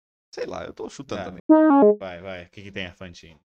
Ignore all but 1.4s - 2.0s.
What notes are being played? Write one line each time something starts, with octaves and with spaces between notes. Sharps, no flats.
D#4
C#4
G#3